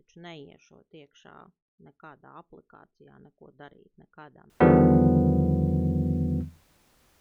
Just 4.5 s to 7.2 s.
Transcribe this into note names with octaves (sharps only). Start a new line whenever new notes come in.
E2 D3 D#3 F3 G3 B3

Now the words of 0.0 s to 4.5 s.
taču neiešot iekšā nekādā aplikācijā, neko darīt, nekādā